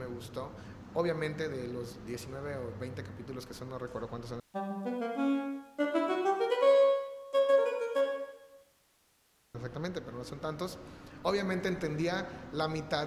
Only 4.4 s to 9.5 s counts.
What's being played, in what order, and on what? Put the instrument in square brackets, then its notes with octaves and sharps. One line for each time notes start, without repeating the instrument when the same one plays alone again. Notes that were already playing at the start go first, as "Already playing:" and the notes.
[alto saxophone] G3
G3
B3
A#3
C#4
D4
E4
F#4
G4
A#4
B4
C#5
C#5
C#5
A#4
B4
A#4
C#5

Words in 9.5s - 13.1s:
exactamente, pero no son tantos, obviamente entendía la mitad